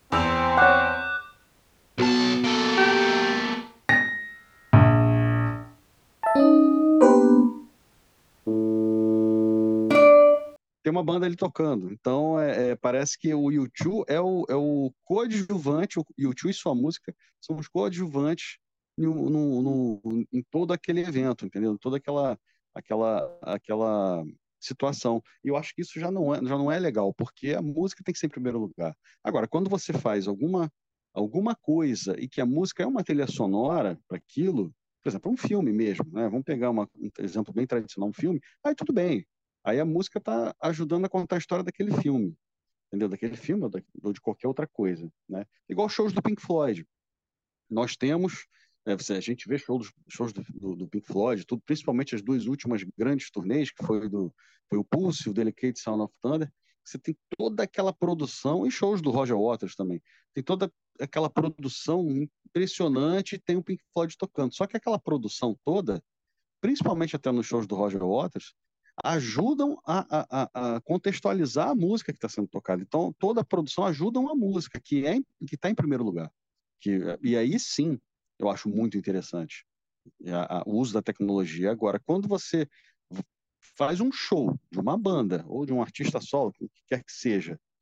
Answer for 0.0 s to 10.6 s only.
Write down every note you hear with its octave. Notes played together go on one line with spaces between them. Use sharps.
E2 C4 E6 F7
C#5 F#5 D6 F#6 G6
B1 B3 F#4 A5
A#3 A4
G4
A#6
A#1
E5 A5
C#4 D#4 D#5
A#3 B3 D4 G4 B4 C5
A2
D4 D5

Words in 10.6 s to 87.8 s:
Tem uma banda ali tocando. Então, é, é, parece que o YouTube é o, é o coadjuvante, o YouTube e sua música são os coadjuvantes no, no, no, em todo aquele evento, entendeu? Toda aquela, aquela, aquela situação. E eu acho que isso já não é, já não é legal, porque a música tem que ser em primeiro lugar. Agora, quando você faz alguma, alguma coisa e que a música é uma trilha sonora para aquilo, por exemplo, um filme mesmo, né? Vamos pegar uma, um exemplo bem tradicional, um filme, aí tudo bem. Aí a música está ajudando a contar a história daquele filme, entendeu? Daquele filme ou, da, ou de qualquer outra coisa, né? Igual shows do Pink Floyd. Nós temos é, a gente vê shows, shows do, do, do, Pink Floyd, tudo, principalmente as duas últimas grandes turnês, que foi, do, foi o Pulse e o Delicate Sound of Thunder, você tem toda aquela produção, e shows do Roger Waters também, tem toda aquela produção impressionante e tem o Pink Floyd tocando. Só que aquela produção toda, principalmente até nos shows do Roger Waters, ajudam a, a, a contextualizar a música que está sendo tocada. Então, toda a produção ajuda a música, que é está em primeiro lugar. Que, e aí sim, eu acho muito interessante a, a, o uso da tecnologia. Agora, quando você faz um show de uma banda ou de um artista solo, o que quer que seja,